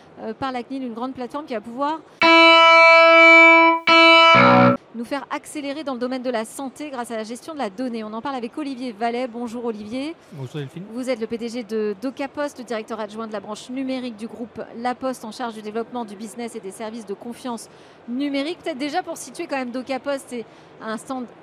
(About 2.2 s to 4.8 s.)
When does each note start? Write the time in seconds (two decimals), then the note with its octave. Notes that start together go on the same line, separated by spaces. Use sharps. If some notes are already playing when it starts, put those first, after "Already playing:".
2.23 E4
3.88 E4
4.35 B1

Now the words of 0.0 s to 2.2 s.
euh, par la CNIL, une grande plateforme qui va pouvoir